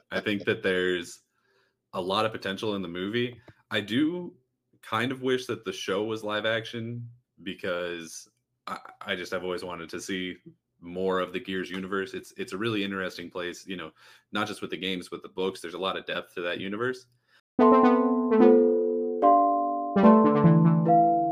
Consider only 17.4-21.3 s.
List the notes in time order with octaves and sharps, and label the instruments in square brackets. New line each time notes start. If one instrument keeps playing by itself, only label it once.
[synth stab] B3 [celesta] A4 E5 A5 C6
[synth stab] C4
B3
A3
[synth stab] B3 [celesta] F4 A4 C5
[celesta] D4 G4 D5 F5 C6
[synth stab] G3
[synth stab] A3 [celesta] B4 D5 A5 C6
[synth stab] D3
D3
E3
E3
[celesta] E4 B4 F5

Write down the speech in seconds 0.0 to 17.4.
I think that there's a lot of potential in the movie. I do kind of wish that the show was live action because I, I just have always wanted to see more of the Gears universe. It's it's a really interesting place, you know, not just with the games, but the books. There's a lot of depth to that universe.